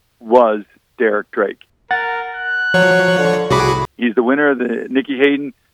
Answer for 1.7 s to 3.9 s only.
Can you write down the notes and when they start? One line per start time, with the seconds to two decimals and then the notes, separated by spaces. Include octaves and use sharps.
1.91 A#4 F#5 A6
2.35 F#6
2.74 F3 F#3 C#5
3.18 D3
3.50 C2 A2 F#4 G#4 B5 D6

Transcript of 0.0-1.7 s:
was Derek Drake.